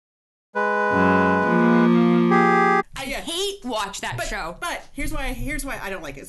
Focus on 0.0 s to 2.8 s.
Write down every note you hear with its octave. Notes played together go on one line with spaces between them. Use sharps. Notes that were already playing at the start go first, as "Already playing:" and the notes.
G#3 B4
F#2
F3 A#3
G4 G#4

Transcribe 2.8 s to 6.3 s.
I Yeah. hate watch that show. But here's why here's why I don't like it.